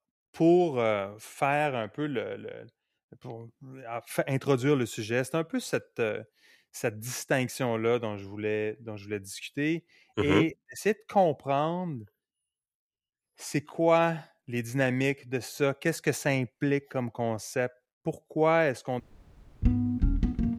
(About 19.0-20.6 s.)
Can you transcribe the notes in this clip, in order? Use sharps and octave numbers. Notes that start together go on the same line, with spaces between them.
G#2 B3
D#1 C#4
B3
F#2 A#3